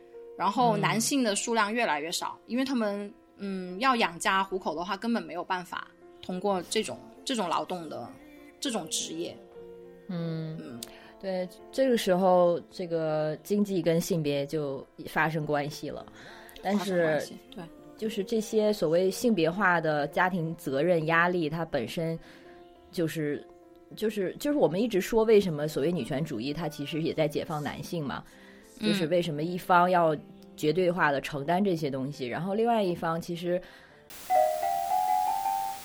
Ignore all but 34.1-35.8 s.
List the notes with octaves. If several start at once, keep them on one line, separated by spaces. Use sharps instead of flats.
F#5
D#5 F5
F5 G5
F#5 G#5
F#5 G#5
G5 A5
G5 A5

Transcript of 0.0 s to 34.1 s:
然后男性的数量越来越少，因为他们嗯要养家糊口的话，根本没有办法通过这种这种劳动的这种职业。嗯。嗯，对，这个时候这个经济跟性别就发生关系了，但是对。就是这些所谓性别化的家庭责任压力，它本身就是就是就是我们一直说，为什么所谓女权主义，它其实也在解放男性嘛？就是为什么一方要绝对化的承担这些东西，然后另外一方其实，